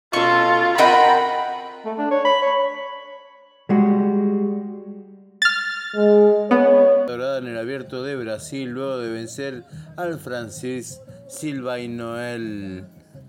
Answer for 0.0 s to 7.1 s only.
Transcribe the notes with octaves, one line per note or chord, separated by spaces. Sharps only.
B2 C#4 F4 A4 C#6
C4 F#4 A#4 D#5 F#5 G5 B5
A3
D4
C#5
B5
C#5
G3 G#3 F#4
F6 A6
G#3
B3 C#5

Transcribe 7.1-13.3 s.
dorada en el abierto de Brasil luego de vencer al Francis Silva y Noel.